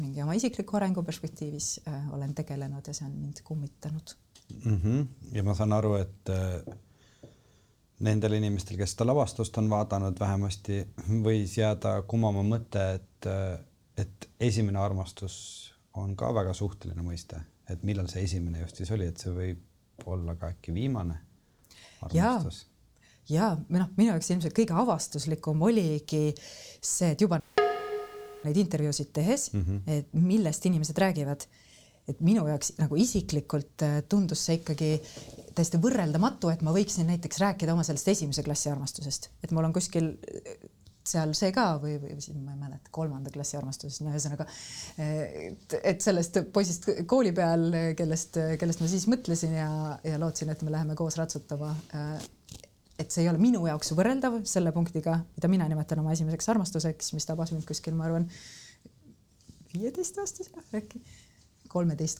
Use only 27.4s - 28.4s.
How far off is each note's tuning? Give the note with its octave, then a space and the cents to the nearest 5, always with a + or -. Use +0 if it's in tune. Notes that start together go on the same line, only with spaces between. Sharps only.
G#4 +0 F5 +25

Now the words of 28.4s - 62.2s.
neid intervjuusid tehes mm, -hmm. et millest inimesed räägivad et minu jaoks nagu isiklikult äh, tundus see ikkagi täiesti võrreldamatu, et ma võiksin näiteks rääkida oma sellest esimese klassi armastusest, et mul on kuskil äh, seal see ka või, või siin ma ei mäleta, kolmanda klassi armastusest, no ühesõnaga et, et sellest poisist kooli peal, kellest, kellest ma siis mõtlesin ja, ja lootsin, et me läheme koos ratsutama. Et see ei ole minu jaoks võrreldav selle punktiga, mida mina nimetan oma esimeseks armastuseks, mis tabas mind kuskil, ma arvan, viieteistaastasena äkki kolmeteist